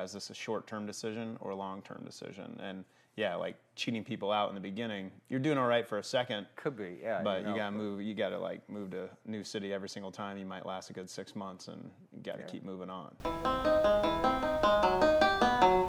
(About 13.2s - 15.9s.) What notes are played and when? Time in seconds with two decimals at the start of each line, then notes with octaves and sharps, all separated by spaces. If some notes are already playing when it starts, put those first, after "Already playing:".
13.25 E3
13.45 C4
13.65 D#4
13.84 G#3
14.03 E3
14.24 C4
14.43 D#4
14.63 G#3
14.83 F#3
15.01 D#4
15.21 G4
15.41 B3
15.62 F#3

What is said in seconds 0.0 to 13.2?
Is this a short term decision or a long term decision? And yeah, like cheating people out in the beginning, you're doing all right for a second, Could be, yeah. but you know, gotta move. You gotta like move to new city every single time. You might last a good six months, and you gotta Yeah. keep moving on.